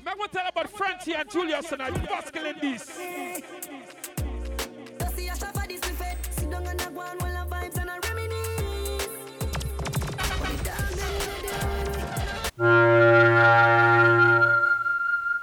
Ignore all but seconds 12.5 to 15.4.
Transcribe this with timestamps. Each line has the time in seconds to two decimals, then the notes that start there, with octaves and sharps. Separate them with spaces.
12.60 A#2 F6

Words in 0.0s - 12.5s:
I'm gonna tell about Francie and Julius tonight. Basking in this. So see a shop this we. Sit down and a go on while a vibes and a reminisce. What the dog them gonna do?